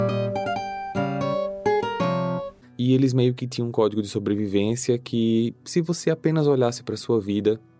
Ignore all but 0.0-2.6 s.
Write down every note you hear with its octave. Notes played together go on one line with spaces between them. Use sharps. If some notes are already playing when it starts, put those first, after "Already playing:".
Already playing: A#2 G3
D#5
G5
F5
G5
C#3 G3 F5
C#5
G#4
A#4
C3 F3 C#5